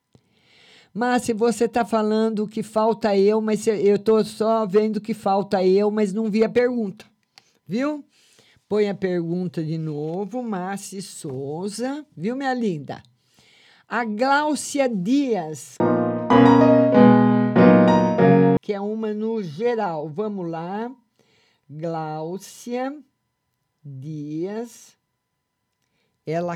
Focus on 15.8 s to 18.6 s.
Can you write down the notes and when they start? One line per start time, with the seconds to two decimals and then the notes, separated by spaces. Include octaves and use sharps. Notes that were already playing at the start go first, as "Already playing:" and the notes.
Already playing: A#2 F3 B3 D#4 A#5
16.30 B2 A#3 C#4 B5
16.46 A#5
16.61 D#5
16.92 B2 G#3 B3
17.56 A#2 F#3 B3 D#4
17.88 A#5
18.18 C#3 F#3 A#3